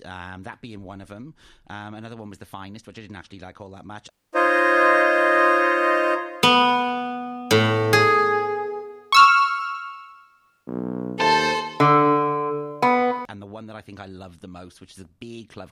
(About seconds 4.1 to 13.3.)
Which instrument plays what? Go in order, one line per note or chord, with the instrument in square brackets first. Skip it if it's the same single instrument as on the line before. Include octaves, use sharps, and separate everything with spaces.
[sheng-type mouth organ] D#4 F4 C5 C#5 D#5
[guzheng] B3
A2
G#4
[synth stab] C#6 E6 F6
[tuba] B1
[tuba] D#2 [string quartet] A4 [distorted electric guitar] C5 [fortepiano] A5
[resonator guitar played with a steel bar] D3
B3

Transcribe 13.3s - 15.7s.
And the one that I think I loved the most, which is a big club